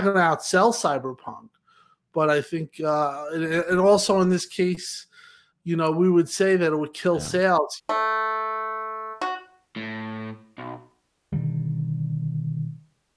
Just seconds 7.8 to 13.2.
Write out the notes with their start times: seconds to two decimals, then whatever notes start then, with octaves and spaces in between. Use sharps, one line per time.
7.89 A3
9.21 F#4
9.76 A2
10.58 B1
11.33 B2 D3 D#3 G3